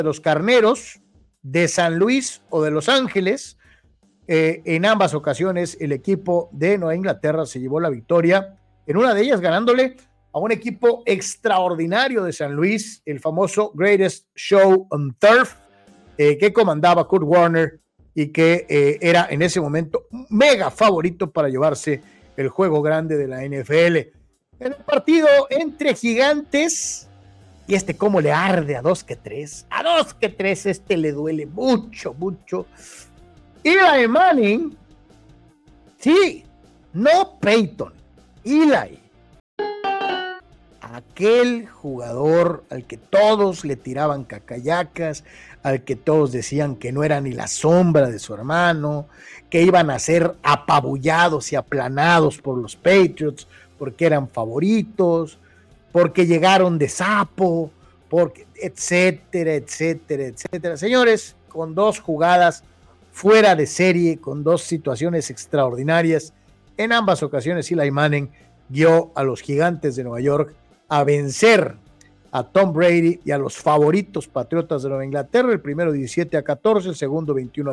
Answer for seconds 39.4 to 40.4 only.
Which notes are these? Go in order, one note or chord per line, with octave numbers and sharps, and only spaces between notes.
G#4
G4
G4
F#4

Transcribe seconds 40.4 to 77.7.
aquel jugador al que todos le tiraban cacayacas, al que todos decían que no era ni la sombra de su hermano, que iban a ser apabullados y aplanados por los Patriots porque eran favoritos, porque llegaron de sapo, porque etcétera, etcétera, etcétera. Señores, con dos jugadas fuera de serie, con dos situaciones extraordinarias, en ambas ocasiones Eli Manning dio a los gigantes de Nueva York a vencer a Tom Brady y a los favoritos patriotas de Nueva Inglaterra, el primero 17 a 14, el segundo 21